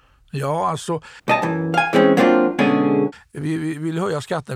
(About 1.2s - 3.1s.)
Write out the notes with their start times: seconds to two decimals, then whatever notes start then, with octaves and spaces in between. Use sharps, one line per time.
1.28 B1 D#5 A5
1.42 F#2 E3
1.74 F5 G#5
1.93 E3 G#3 C4 C#4
2.17 F#3 A#3 C4 D4 F4
2.59 B2 D3 G#3 C#4 G#4